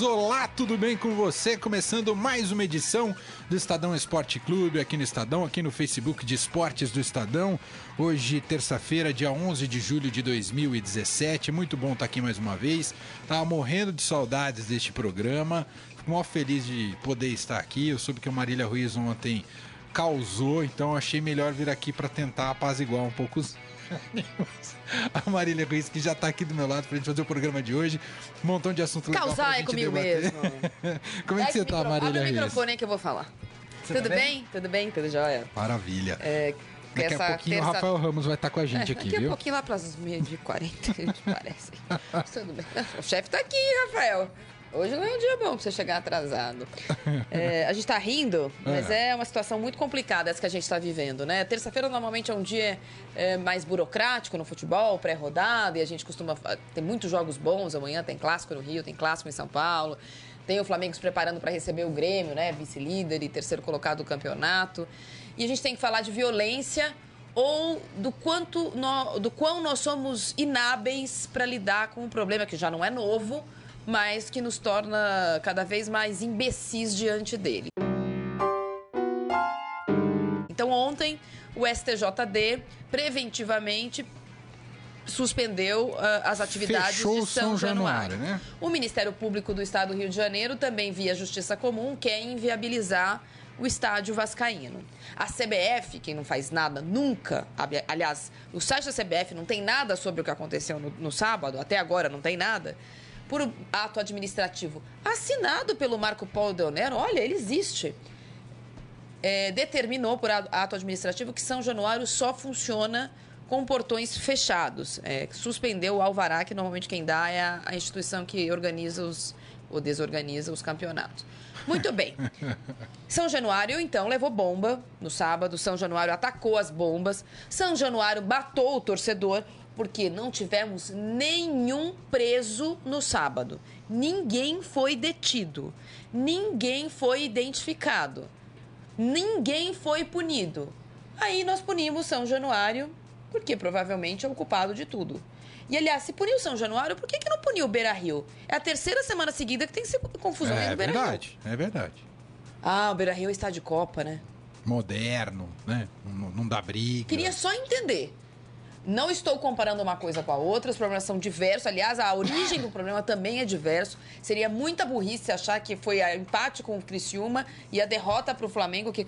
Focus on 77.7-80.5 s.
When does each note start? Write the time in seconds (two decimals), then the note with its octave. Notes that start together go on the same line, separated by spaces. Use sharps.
77.77 C2 F#3
78.39 G4 D5 C6 D6
78.94 B3 F4 F#4
79.30 F5 G#5 A5 C6 F6
79.88 G2 D3 D#3 G3 G#3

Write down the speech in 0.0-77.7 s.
Olá, tudo bem com você? Começando mais uma edição do Estadão Esporte Clube aqui no Estadão, aqui no Facebook de Esportes do Estadão. Hoje, terça-feira, dia 11 de julho de 2017. Muito bom estar aqui mais uma vez. Tava morrendo de saudades deste programa. Fico mó feliz de poder estar aqui. Eu soube que a Marília Ruiz ontem causou, então achei melhor vir aqui para tentar apaziguar um pouco os a Marília Ruiz, que já está aqui do meu lado para gente fazer o programa de hoje. Um montão de assunto legal Causar é comigo debater. mesmo. Como é que você tá, Marília Abre o Ruiz? microfone aí que eu vou falar. Você Tudo tá bem? Tudo bem? Tudo jóia? Maravilha. É, Daqui a pouquinho terça- o Rafael Ramos vai estar com a gente É, aqui, daqui a viu? pouquinho lá para as meia de 40, a gente parece. Tudo bem. O chefe tá aqui, Rafael. Hoje não é um dia bom pra você chegar atrasado. É, a gente tá rindo, mas é. uma situação muito complicada essa que a gente tá vivendo, né? Terça-feira normalmente é um dia é, mais burocrático no futebol, pré-rodada, e a gente costuma. fa- Tem muitos jogos bons, amanhã tem clássico no Rio, tem clássico em São Paulo. Tem o Flamengo se preparando para receber o Grêmio, né? Vice-líder e terceiro colocado do campeonato. E a gente tem que falar de violência ou do quanto nó- do quão nós somos inábeis para lidar com um problema que já não é novo, mas que nos torna cada vez mais imbecis diante dele.